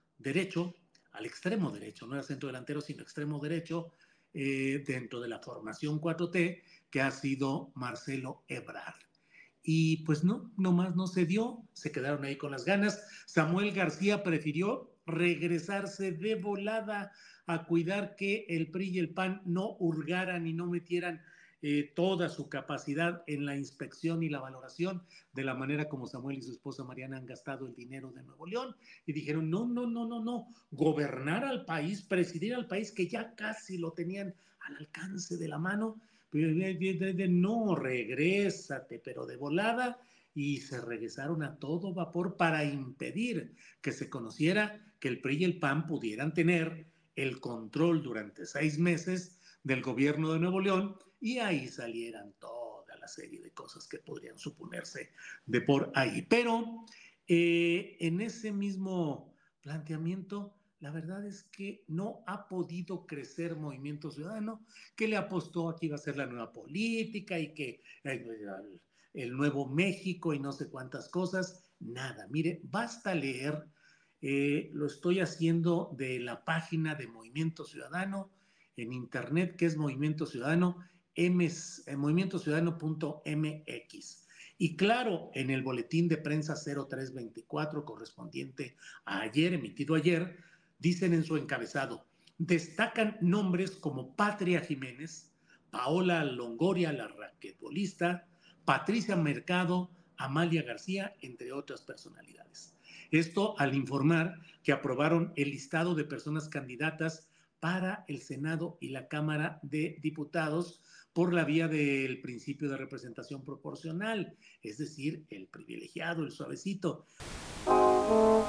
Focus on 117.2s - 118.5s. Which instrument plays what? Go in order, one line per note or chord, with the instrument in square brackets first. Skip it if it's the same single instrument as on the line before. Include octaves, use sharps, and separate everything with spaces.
[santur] G#3 C4 D#4 [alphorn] F#4
[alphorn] A3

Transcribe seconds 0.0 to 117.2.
derecho, al extremo derecho, no era centro delantero, sino extremo derecho, eh, dentro de la formación 4T, que ha sido Marcelo Ebrard. Y pues no, nomás no se dio, se quedaron ahí con las ganas. Samuel García prefirió regresarse de volada a cuidar que el PRI y el PAN no hurgaran y no metieran eh, toda su capacidad en la inspección y la valoración de la manera como Samuel y su esposa Mariana han gastado el dinero de Nuevo León y dijeron, no, no, no, no, no, gobernar al país, presidir al país que ya casi lo tenían al alcance de la mano, no, regrésate, pero de volada y se regresaron a todo vapor para impedir que se conociera que el PRI y el PAN pudieran tener el control durante seis meses del gobierno de Nuevo León y ahí salieran toda la serie de cosas que podrían suponerse de por ahí. Pero eh, en ese mismo planteamiento, la verdad es que no ha podido crecer Movimiento Ciudadano, que le apostó a que iba a ser la nueva política y que el, nuevo México y no sé cuántas cosas. Nada, mire, basta leer, eh, lo estoy haciendo de la página de Movimiento Ciudadano en internet, que es Movimiento Ciudadano, eh, movimientociudadano.mx. Y claro, en el boletín de prensa 0324 correspondiente a ayer, emitido ayer, dicen en su encabezado, destacan nombres como Patria Jiménez, Paola Longoria, la raquetbolista, Patricia Mercado, Amalia García, entre otras personalidades. Esto al informar que aprobaron el listado de personas candidatas para el Senado y la Cámara de Diputados por la vía del principio de representación proporcional, es decir, el privilegiado, el suavecito.